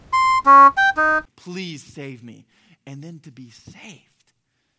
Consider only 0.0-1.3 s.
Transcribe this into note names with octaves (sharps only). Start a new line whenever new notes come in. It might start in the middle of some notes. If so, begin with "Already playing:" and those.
C6
C#4
G5
D#4